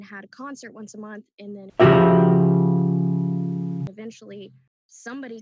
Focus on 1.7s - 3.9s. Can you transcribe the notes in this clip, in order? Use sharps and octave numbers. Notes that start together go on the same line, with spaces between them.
C#3 F3 F#3 F#4 G4 E5